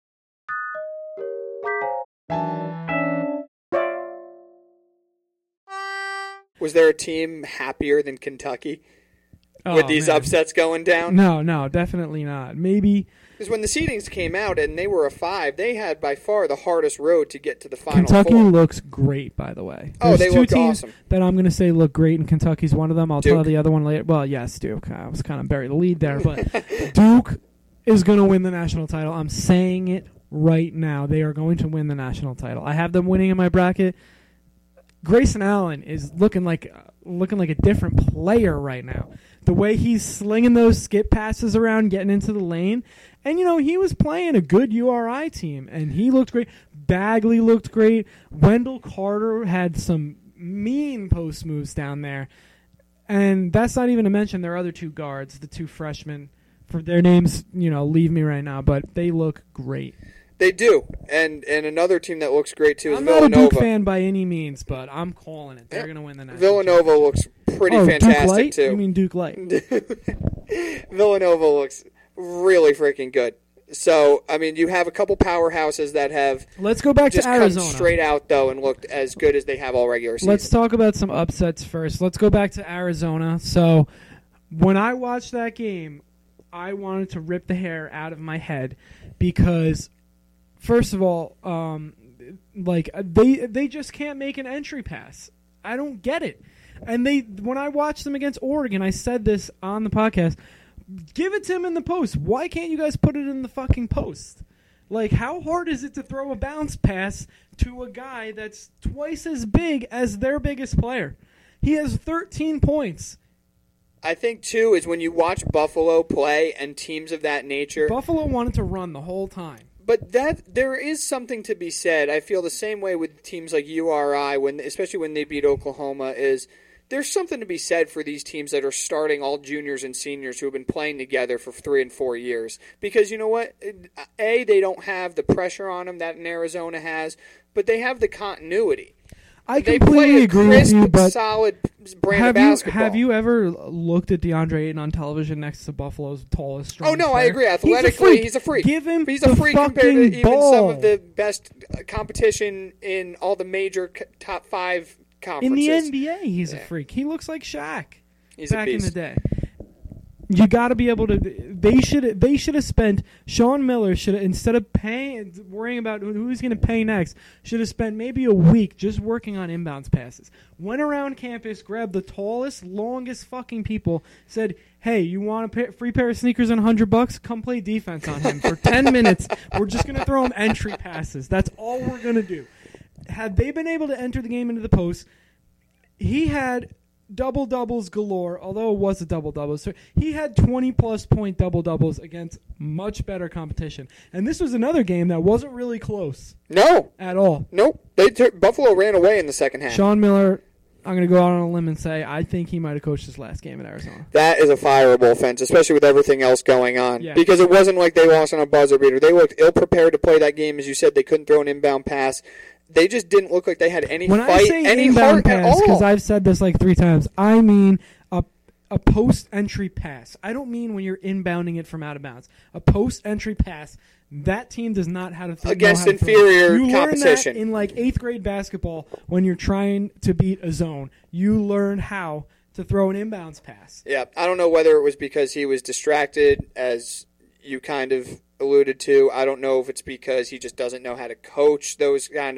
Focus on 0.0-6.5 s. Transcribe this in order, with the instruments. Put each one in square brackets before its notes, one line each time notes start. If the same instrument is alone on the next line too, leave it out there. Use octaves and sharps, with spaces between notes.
[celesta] D#6 F#6 A6
D#5
G4 A#4 C#5
G#4 F5 A#5 D6 G6 B6
C5 C#5 F5 G#5 A#5
[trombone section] D#3 F#3 D4 [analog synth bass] E3 [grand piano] E5 G#5 A5
[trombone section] C#4 D4 [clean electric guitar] E5 [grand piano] G#5
[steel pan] F4 C#5 D5 E5 F5
[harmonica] G4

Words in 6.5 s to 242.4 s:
Was there a team happier than Kentucky Oh, with these man. upsets going down? No, no, definitely not. Maybe Because when the seedings came out and they were a five, they had by far the hardest road to get to the final Kentucky four. looks great, by the way. Oh, There's they two look teams awesome. that I'm going to say look great, and Kentucky's one of them. I'll tell Duke. the other one later. Well, yes, Duke. I was kind of buried the lead there, but Duke is going to win the national title. I'm saying it right now. They are going to win the national title. I have them winning in my bracket. Grayson Allen is looking like looking like a different player right now. The way he's slinging those skip passes around, getting into the lane, and you know he was playing a good URI team, and he looked great. Bagley looked great. Wendell Carter had some mean post moves down there, and that's not even to mention their other two guards, the two freshmen. For their names, you know, leave me right now, but they look great. They do, and and another team that looks great too is I'm not a Duke fan by any means, but I'm calling it. They're Yeah. going to win the national. Villanova looks pretty oh, Duke fantastic Light? too. You mean Duke Light? Villanova looks really freaking good. So, I mean, you have a couple powerhouses that have Let's go back to Arizona. straight out though and looked as good as they have all regular season. Let's talk about some upsets first. Let's go back to Arizona. So, when I watched that game, I wanted to rip the hair out of my head because, first of all, um, like they they just can't make an entry pass. I don't get it. And they when I watched them against Oregon, I said this on the podcast. Give it to him in the post. Why can't you guys put it in the fucking post? Like, how hard is it to throw a bounce pass to a guy that's twice as big as their biggest player? He has 13 points. I think too is when you watch Buffalo play and teams of that nature. Buffalo wanted to run the whole time. But that there is something to be said. I feel the same way with teams like URI when especially when they beat Oklahoma is there's something to be said for these teams that are starting all juniors and seniors who have been playing together for 3 and 4 years because you know what? A they don't have the pressure on them that in Arizona has, but they have the continuity. I They completely agree crisp, with you, but solid brand have of you have you ever looked at DeAndre Ayton on television next to Buffalo's tallest, Oh no, I player? agree. He's a Athletically, freak. he's a freak. Give him He's a freak compared to even some of the best uh, competition in all the major top five in the. NBA. He's a freak. He looks like Shaq. He's a back in the day. You got to be able to. They should. They should have spent. Sean Miller should have instead of paying, worrying about who's going to pay next. Should have spent maybe a week just working on inbounds passes. Went around campus, grabbed the tallest, longest fucking people. Said, "Hey, you want a pa- free pair of sneakers and hundred bucks? Come play defense on him for ten minutes. We're just going to throw him entry passes. That's all we're going to do." Had they been able to enter the game into the post, he had double doubles galore. Although it was a double double, so he had twenty plus point double doubles against much better competition. And this was another game that wasn't really close No, at all. nope. They Buffalo ran away in the second half. Sean Miller, I'm going to go out on a limb and say I think he might have coached his last game at Arizona. That is a fireable offense, especially with everything else going on. Yeah. Because it wasn't like they lost on a buzzer beater. They looked ill prepared to play that game, as you said. They couldn't throw an inbound pass. They just didn't look like they had any When fight, I say any inbound heart at pass, because. I've said this like three times, I mean a a post entry pass. I don't mean when you're inbounding it from out of bounds. A post entry pass. That team does not how to th- Against how to inferior you competition. Learn that in like eighth grade basketball when you're trying to beat a zone. You learn how to throw an inbounds pass. Yeah, I don't know whether it was because he was distracted, as you kind of alluded to. I don't know if it's because he just doesn't know how to coach those kind